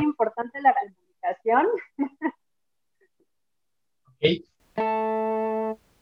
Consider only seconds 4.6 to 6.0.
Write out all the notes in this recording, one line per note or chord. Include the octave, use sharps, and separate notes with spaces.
A3 A4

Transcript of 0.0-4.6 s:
importante la comunicación. Okay.